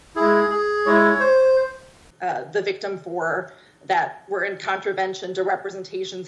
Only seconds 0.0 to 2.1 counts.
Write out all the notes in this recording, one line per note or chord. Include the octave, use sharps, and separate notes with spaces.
G#3 E4 G#4
G#4
G#3 E4 C#5
C5